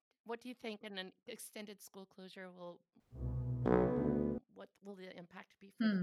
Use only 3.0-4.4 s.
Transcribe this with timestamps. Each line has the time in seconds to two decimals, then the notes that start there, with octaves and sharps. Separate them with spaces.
3.14 C2 B2
3.65 B1 C#3 B3
3.97 D2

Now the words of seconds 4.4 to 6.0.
what will the impact be for Hmm.